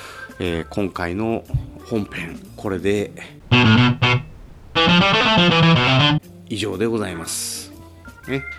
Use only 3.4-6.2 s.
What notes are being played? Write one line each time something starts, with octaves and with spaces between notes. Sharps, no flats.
B2
A2
B2
B2
E3
F3
G3
A3
B3
A3
F3
E3
E3
B2
C3
D3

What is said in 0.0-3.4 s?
えー今回の本編、これで